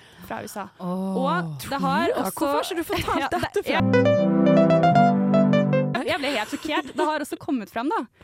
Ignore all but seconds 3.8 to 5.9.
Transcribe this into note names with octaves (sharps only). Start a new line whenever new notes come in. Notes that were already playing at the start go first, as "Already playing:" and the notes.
Already playing: A2 G3 C4
B4
D5
E3 G3 C4
D5
E5
E5
F5
D3 G3 B3 F5
E5
D5
C5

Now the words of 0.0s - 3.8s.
fra USA. og det har også hvorfor har ikke du fortalt Ja, dette det- før?